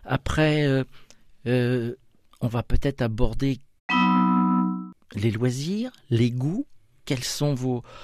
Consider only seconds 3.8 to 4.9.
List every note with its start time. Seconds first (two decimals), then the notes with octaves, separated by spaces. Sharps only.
3.89 F#3 B3 C4 D#4 E6